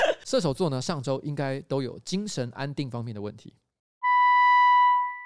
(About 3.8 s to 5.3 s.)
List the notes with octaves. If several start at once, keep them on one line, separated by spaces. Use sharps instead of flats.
B5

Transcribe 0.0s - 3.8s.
射手座呢，上周应该都有精神安定方面的问题，